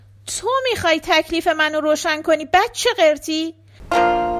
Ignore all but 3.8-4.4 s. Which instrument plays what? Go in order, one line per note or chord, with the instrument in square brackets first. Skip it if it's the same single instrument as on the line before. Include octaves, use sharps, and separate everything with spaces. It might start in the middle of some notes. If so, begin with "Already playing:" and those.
[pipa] F3 A#3 D4 F4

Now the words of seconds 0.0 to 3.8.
تو می‌خوای تکلیف منو روشن کنی بچه قرتی؟